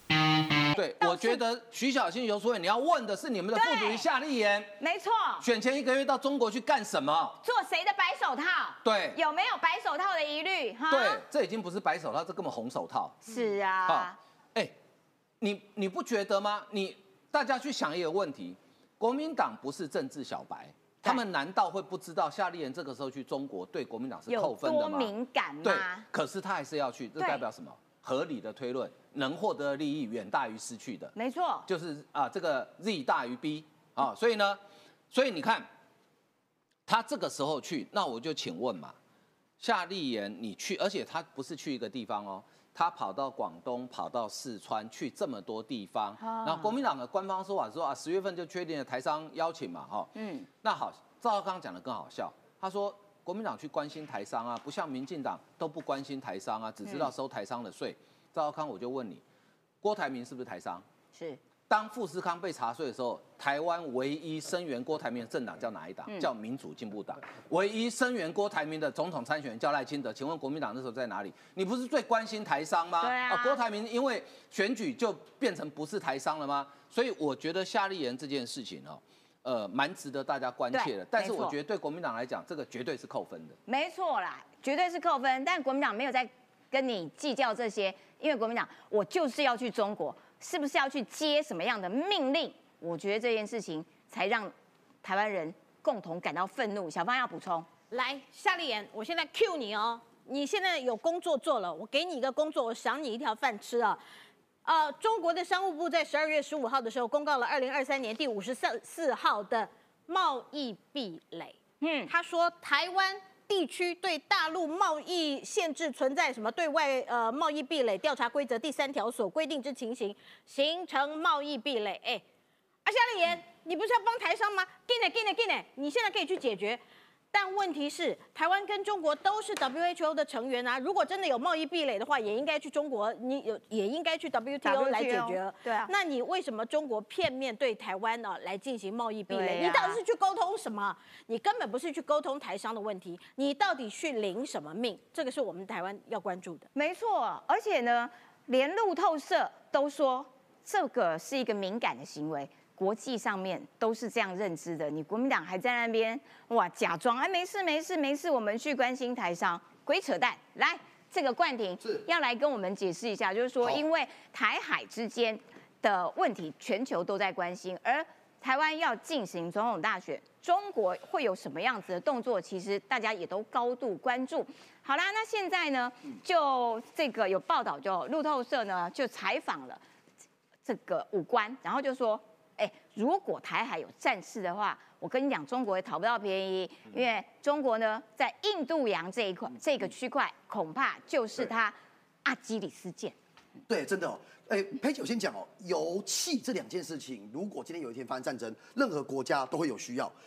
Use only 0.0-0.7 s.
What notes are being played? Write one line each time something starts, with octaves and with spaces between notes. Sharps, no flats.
D#3
D3